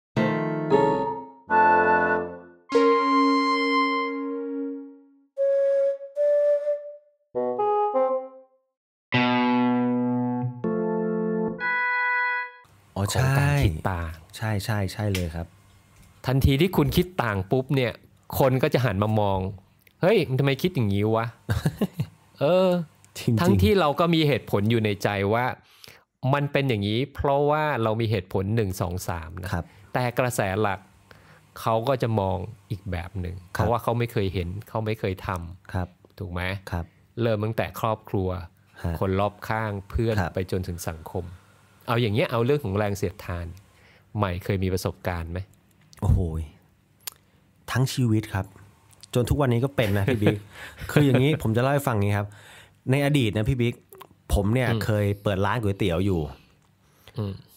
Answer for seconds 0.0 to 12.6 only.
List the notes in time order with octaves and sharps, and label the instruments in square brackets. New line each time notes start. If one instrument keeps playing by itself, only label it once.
[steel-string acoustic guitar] D#3 F3 A3 [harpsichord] E5
[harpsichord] C2 C#4 [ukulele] G#4 A4 [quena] A#5
[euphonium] F2 [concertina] A3 D4 B4 [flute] A5
[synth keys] C#4 A#4 [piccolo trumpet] C6
[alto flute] C#5
D5
[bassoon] B2
G#4
C4
[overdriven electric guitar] B2
[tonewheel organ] F3 A3
[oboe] B4 [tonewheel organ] G#5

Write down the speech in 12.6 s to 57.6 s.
อ๋อของใช่การคิดต่าง ใช่ใช่ใช่เลยครับทันทีที่คุณคิดต่างปุ๊บเนี่ยคนก็จะหันมามองเฮ้ยมึงทำไมคิดอย่างนี้วะเออจริงๆทั้งที่เราก็มีเหตุผลอยู่ในใจว่ามันเป็นอย่างนี้ เพราะว่าเรามีเหตุผลหนึ่งสองสามนะครับแต่กระแสหลักเขาก็จะมองอีกแบบหนึ่งเพราะว่าเขาไม่เคยเห็นเขาไม่เคยทำครับถูกไหมครับเริ่มตั้งแต่ครอบครัวฮะคนรอบข้างเพื่อนครับไปจนถึงสังคมเอาอย่างเงี้ยเอาเรื่องของแรงเสียดทานใหม่เคยมีประสบการณ์ไหมโอ้โหยทั้งชีวิตครับจนทุกวันนี้ก็เป็นนะพี่บิ๊กคืออย่างนี้ผมจะเล่าให้ฟังนี้ครับในอดีตนะพี่บิ๊กผมเนี่ยเคยเปิดร้านก๋วยเตี๋ยวอยู่อืม